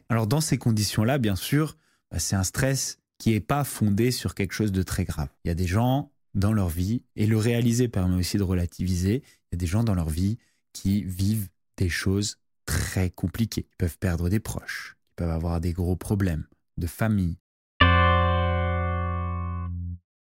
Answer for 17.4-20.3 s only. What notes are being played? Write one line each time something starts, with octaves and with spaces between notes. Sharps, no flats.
F2 F#4 C5 D5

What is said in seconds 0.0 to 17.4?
Alors dans ces conditions-là, bien sûr, bah, c'est un stress qui est pas fondé sur quelque chose de très grave. Il y a des gens dans leur vie, et le réaliser permet aussi de relativiser, il y a des gens dans leur vie qui vivent des choses très compliquées. Ils peuvent perdre des proches, ils peuvent avoir des gros problèmes de famille.